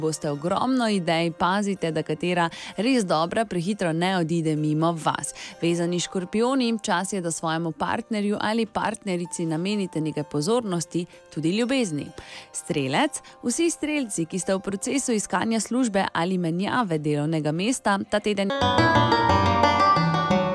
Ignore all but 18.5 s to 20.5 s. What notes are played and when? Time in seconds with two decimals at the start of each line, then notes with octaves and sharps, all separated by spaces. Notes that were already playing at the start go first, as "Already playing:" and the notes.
Already playing: C#4
18.61 G2 B3
18.78 A#2 E4
18.95 A#2 D4
19.12 A#4
19.29 F#2 G3
19.46 A#3
19.63 D4
19.80 G4
19.96 E3 D4
20.14 F#4
20.30 F#3 G3